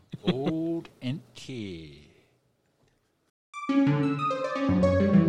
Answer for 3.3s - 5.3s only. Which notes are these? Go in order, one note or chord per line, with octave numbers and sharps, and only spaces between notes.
D6
C#4
D3
E6
D#6
C5
D5
C#4
F#2
C#5
G3
E3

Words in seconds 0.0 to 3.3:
Old auntie.